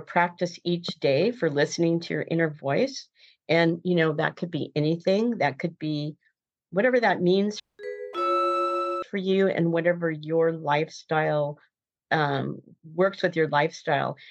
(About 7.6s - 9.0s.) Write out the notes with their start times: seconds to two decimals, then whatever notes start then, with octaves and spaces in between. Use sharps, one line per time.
7.79 G#4 B4
8.15 F4 C#5 E6